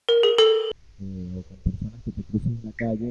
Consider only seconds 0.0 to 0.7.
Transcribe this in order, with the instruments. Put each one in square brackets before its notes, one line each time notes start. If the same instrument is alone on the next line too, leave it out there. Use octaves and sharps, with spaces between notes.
[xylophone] A#4
G#4
A4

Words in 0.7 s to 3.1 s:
eh, o con personas que te cruzan en la calle. Y